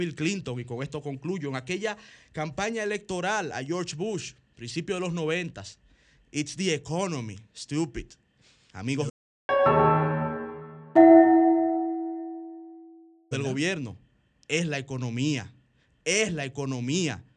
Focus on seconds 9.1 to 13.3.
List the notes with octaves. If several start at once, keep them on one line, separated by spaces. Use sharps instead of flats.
C#5
D#2 G#4 A5 E6
E4 E5 F#5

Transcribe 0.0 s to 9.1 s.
Bill Clinton, y con esto concluyo, en aquella campaña electoral a George Bush, principio de los noventas, it's the economy, stupid. Amigos